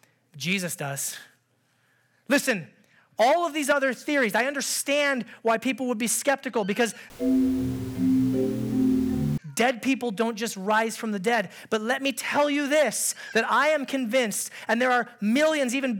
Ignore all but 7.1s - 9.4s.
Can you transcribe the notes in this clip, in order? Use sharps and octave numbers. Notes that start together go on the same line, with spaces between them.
C4 F#4 B4 E5
E2
B2 G3
A2
F#3 C4
B2
A3 D4 G4 C5
B2
A3 C4 F#4
E2
D3 A3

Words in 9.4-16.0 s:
dead people don't just rise from the dead. But let me tell you this that I am convinced, and there are millions, even